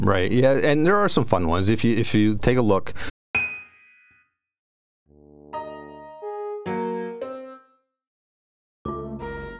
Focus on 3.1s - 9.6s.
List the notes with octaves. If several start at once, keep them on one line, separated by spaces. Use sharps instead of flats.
D#7
D2
D#5 A#5
G#4
F#3 A#3 A#4
C4
C#2 A3 F4 D6
F#1 A#4